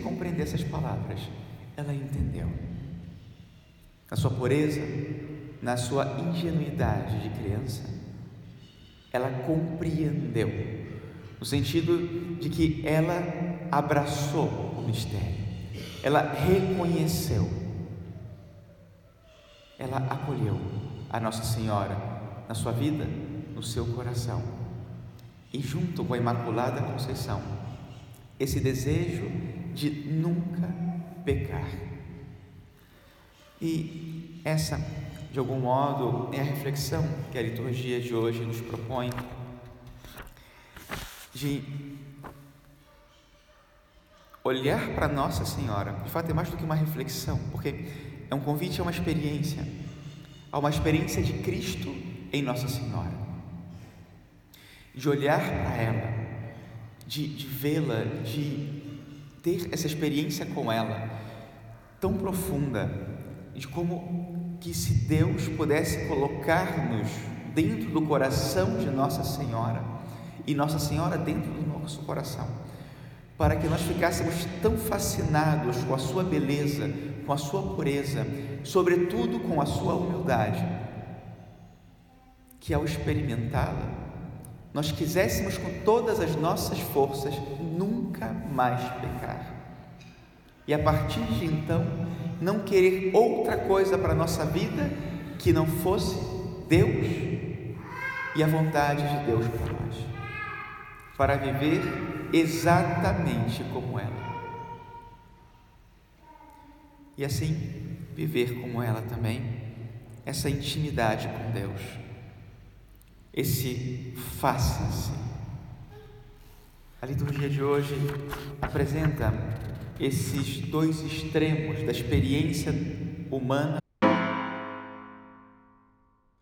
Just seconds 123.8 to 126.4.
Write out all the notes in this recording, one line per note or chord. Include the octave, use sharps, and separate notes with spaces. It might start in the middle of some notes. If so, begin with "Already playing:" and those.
G#2 F3 C4 E4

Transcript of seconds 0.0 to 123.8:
compreender essas palavras, ela entendeu. Na sua pureza, na sua ingenuidade de criança, ela compreendeu, no sentido de que ela abraçou o mistério, ela reconheceu, ela acolheu a Nossa Senhora na sua vida, no seu coração. E junto com a Imaculada Conceição, esse desejo de nunca pecar. E essa, de algum modo, é a reflexão que a liturgia de hoje nos propõe de olhar para Nossa Senhora. De fato, é mais do que uma reflexão, porque é um convite a uma experiência a uma experiência de Cristo em Nossa Senhora, de olhar para ela, de, de vê-la, de ter essa experiência com ela tão profunda, de como que se Deus pudesse colocar-nos dentro do coração de Nossa Senhora e Nossa Senhora dentro do nosso coração, para que nós ficássemos tão fascinados com a sua beleza, com a sua pureza, sobretudo com a sua humildade, que ao experimentá-la, nós quiséssemos com todas as nossas forças nunca mais pecar. E a partir de então, não querer outra coisa para a nossa vida que não fosse Deus e a vontade de Deus para nós, para viver exatamente como ela. E assim viver como ela também, essa intimidade com Deus, esse faça-se. A liturgia de hoje apresenta esses dois extremos da experiência humana